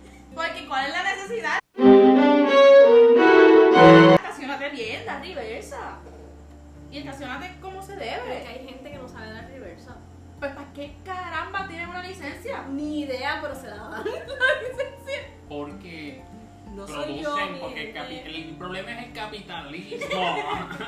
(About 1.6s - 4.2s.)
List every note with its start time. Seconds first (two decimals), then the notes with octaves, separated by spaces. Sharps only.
1.77 G#3 C4 G4
2.16 D4
2.46 C#4 C#5
2.83 B3 A#4
3.16 E4 F#4 G4 A4 A#4
3.73 E3 F#3 A4 F#5 C6